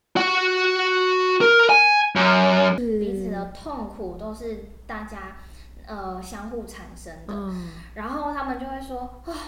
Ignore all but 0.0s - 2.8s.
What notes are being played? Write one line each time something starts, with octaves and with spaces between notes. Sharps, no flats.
F#4 F#5
A#4
G#5
F#2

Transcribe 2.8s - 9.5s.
彼此的痛苦都是大家呃相互产生的。然后他们就会说，啊，